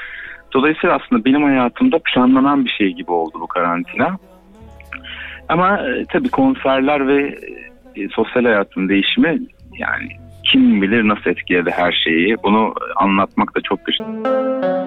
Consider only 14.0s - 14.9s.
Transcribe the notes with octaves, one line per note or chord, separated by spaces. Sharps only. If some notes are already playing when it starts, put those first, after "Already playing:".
Already playing: A3
C4
F#3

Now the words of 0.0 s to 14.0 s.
dolayısıyla aslında benim hayatımda planlanan bir şey gibi oldu bu karantina. Ama tabii konserler ve sosyal hayatın değişimi yani kim bilir nasıl etkiledi her şeyi. Bunu anlatmak da çok güç.